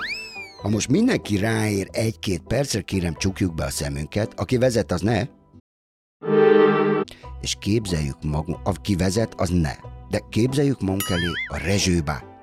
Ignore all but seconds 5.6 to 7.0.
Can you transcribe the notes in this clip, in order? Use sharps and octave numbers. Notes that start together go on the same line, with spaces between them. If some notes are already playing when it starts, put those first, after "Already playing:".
D#3 G#3 G4 A4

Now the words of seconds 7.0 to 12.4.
és képzeljük magunk, aki vezet, az ne. De képzeljük magunk elé a rezsőbá.